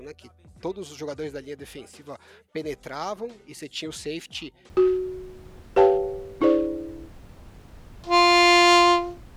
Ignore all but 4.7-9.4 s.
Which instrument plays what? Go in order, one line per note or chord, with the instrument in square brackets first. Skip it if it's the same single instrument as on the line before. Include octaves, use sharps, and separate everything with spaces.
[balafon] F#4
G4 B4 C#5 F5 G5 A5
D4 E4 G#4 C5 D5
[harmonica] F4